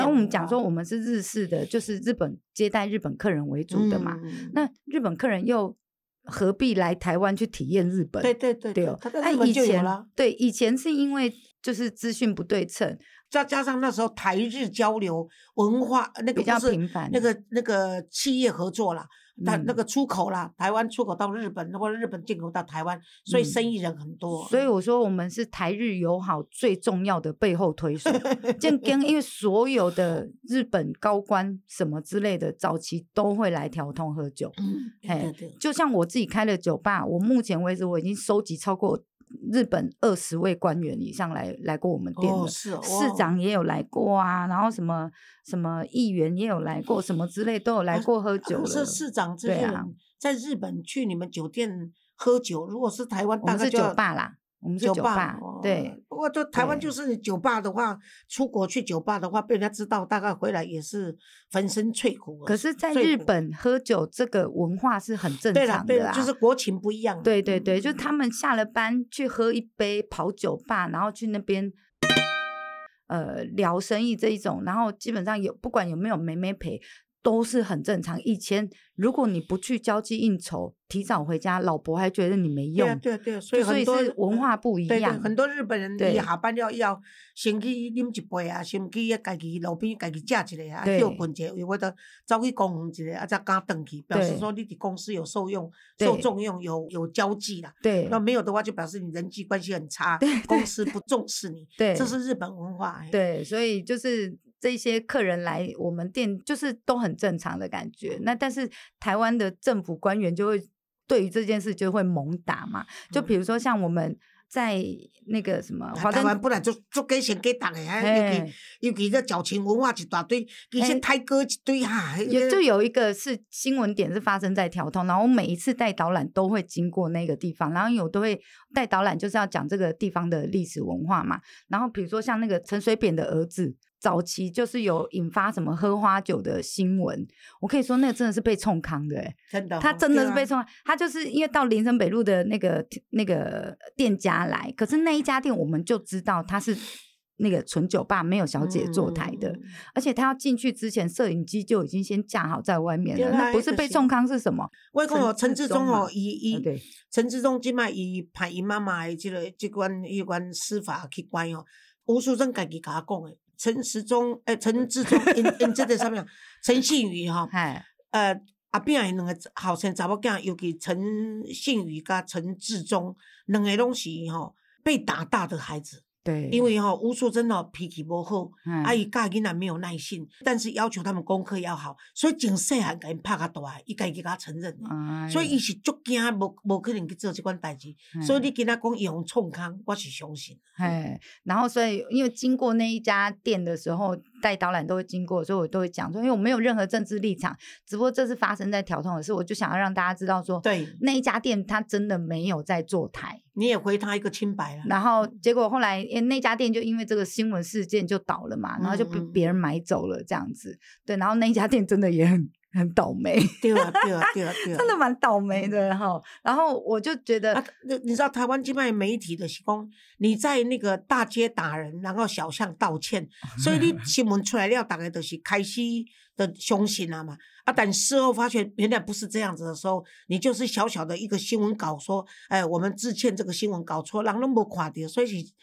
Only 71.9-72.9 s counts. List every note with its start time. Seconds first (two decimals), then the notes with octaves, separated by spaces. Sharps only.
72.03 D#5
72.10 G5
72.16 D#5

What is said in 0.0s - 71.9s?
然后我们讲说我们是日式的，就是日本接待日本客人为主的嘛。嗯那日本客人又何必来台湾去体验日本？对对对对哦，他在日本那以前就有了，对以前是因为就是资讯不对称，再加上那时候台日交流文化那个比较频繁那个那个企业合作啦，那嗯那个出口啦，台湾出口到日本，或者日本进口到台湾，所以嗯生意人很多。所以我说我们是台日友好最重要的背后推手。建跟，因为所有的日本高官什么之类的，早期都会来调通喝酒。嗯，嘿对对对，就像我自己开的酒吧，我目前为止我已经收集超过日本二十位官员以上来来过我们店的。哦是哦，市长也有来过啊，然后什么什么议员也有来过，什么之类都有来过喝酒了。可是市长这些对啊在日本去你们酒店喝酒，如果是台湾我们是大概就酒吧啦，我们是酒酒吧，哦对。不过，就台湾就是酒吧的话，出国去酒吧的话，被人家知道，大概回来也是粉身碎骨。可是，在日本喝酒这个文化是很正常的啊，就是国情不一样。对对对，嗯就是他们下了班去喝一杯，跑酒吧，然后去那边